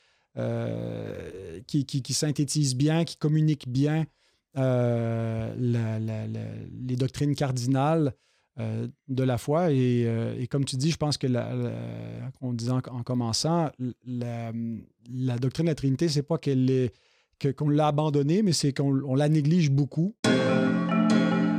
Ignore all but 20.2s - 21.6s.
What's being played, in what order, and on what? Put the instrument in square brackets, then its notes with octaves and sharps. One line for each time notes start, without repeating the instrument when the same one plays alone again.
[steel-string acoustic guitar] C3 [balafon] F3
[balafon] A3 D4
F3
A3 D4
[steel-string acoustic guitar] C3 [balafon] F3
[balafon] A3 D4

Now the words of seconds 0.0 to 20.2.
Qui, qui, synthétise bien, qui communique bien euh, les doctrines cardinales euh, de la foi. Euh, et, comme tu dis, je pense que, en, commençant, la, doctrine de la Trinité, c'est pas qu'elle est qu'on l'a abandonnée, mais c'est qu'on la néglige beaucoup.